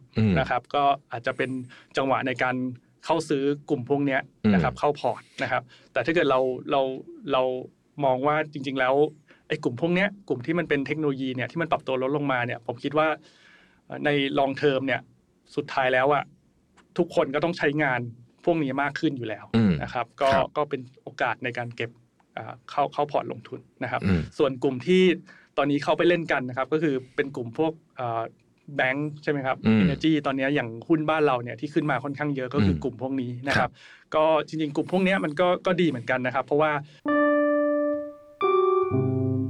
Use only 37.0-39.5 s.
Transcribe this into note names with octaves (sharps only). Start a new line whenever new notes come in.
D4 D5
F#4 G4 D6
G#2 C3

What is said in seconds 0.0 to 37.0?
อืมนะครับ ก็อาจจะเป็นจังหวะในการเข้าซื้อกลุ่มพวกเนี้ยนะครับ เข้าพอร์ตนะครับแต่ถ้าเกิดเราเราเรามองว่าจริง ๆ แล้วไอ้กลุ่มพวกเนี้ยกลุ่มที่มันเป็นเทคโนโลยีเนี่ยที่มันปรับตัวลดลงมาเนี่ย ผมคิดว่าเอ่อใน long term เนี่ย สุดท้ายแล้วอะทุกคนก็ต้องใช้งานพวกนี้มากขึ้นอยู่แล้วอืมนะครับ ก็ครับก็เป็นโอกาสในการเก็บอ่าเข้าเข้าพอร์ตลงทุนนะครับอืมส่วนกลุ่มที่ตอนนี้เข้าไปเล่นกันนะครับ ก็คือเป็นกลุ่มพวก แบงค์ใช่ไหมครับอืม Energy ตอนนี้อย่างหุ้นบ้านเราเนี่ยที่ขึ้นมาค่อนข้างเยอะก็คืออมกลุ่มพวกนี้นะคครัรับบ ก็จริงๆ กลุ่มพวกเนี้ยมันก็ก็ดีเหมือนกันนะครับ เพราะว่า